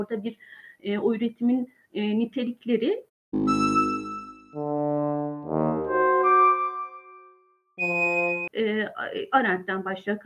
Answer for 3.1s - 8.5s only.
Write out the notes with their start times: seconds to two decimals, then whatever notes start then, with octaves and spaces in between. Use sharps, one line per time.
3.33 G#1
3.47 E6
4.55 D3
5.45 D#2
5.87 F#4 C5
6.23 D6
7.79 F3 D#7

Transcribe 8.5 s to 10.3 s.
e, Arendt'ten başlayarak